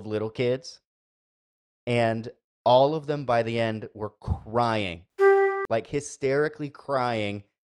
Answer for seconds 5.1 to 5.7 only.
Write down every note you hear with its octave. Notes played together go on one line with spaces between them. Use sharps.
G4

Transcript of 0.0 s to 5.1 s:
of little kids and all of them by the end were crying,